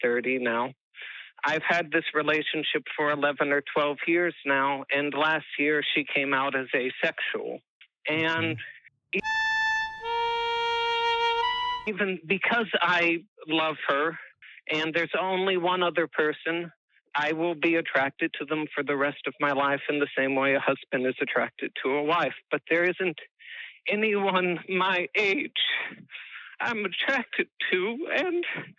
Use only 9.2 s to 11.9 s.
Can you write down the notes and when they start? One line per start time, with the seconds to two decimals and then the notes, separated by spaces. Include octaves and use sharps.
9.24 A5
10.02 A#4
11.42 B5